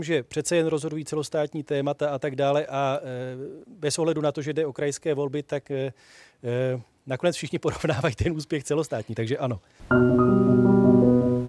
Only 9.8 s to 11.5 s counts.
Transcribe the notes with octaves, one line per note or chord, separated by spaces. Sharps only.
B2 F6
B2
D#6
G3
B2
G3
B2
B3
B2